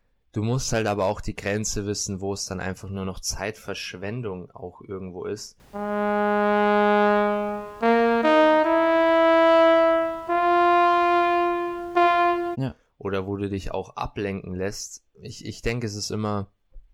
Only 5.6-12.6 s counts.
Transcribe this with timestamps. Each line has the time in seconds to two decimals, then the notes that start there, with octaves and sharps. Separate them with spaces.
5.75 G#3
7.82 A#3
8.23 D#4
8.65 E4
10.30 F4
11.96 F4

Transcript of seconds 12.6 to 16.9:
Ja. Oder wo du dich auch ablenken lässt. Ich, ich denke, es ist immer,